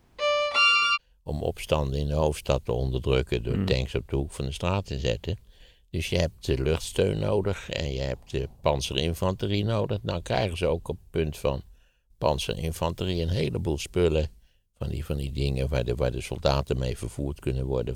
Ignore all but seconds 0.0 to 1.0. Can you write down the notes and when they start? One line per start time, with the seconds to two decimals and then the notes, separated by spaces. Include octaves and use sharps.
0.20 D5
0.54 D6 F6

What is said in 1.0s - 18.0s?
om opstanden in de hoofdstad te onderdrukken door Hmm. tanks op de hoek van de straat te zetten. Dus je hebt de luchtsteun nodig en je hebt de panzerinfanterie nodig. Nou krijgen ze ook op het punt van panzerinfanterie een heleboel spullen. Van die, van die dingen waar de, waar de soldaten mee vervoerd kunnen worden.